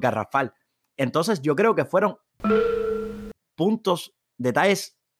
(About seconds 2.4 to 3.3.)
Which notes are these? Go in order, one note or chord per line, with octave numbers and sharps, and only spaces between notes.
G#3
A4
A#4